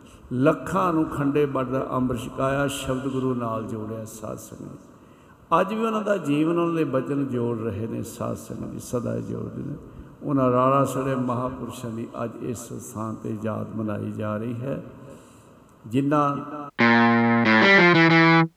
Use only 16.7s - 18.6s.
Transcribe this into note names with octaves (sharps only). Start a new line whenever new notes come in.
A#2
A2
G3
F3
E3
E3